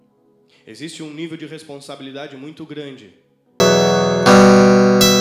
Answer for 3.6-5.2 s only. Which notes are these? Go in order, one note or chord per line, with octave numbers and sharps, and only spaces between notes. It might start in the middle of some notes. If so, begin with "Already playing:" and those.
Already playing: E2 B2 F#3 E5
B2 G3
E5